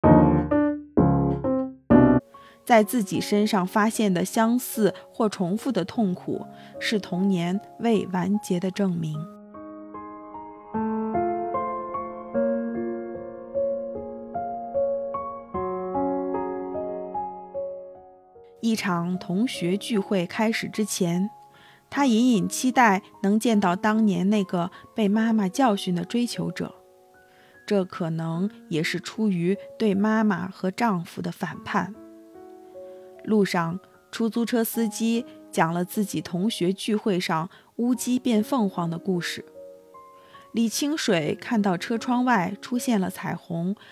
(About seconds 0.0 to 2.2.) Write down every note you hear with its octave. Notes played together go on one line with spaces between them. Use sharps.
D#2 D3 F3 D#4
D4
C#2 C#3 F3
C4
C2 B2 D4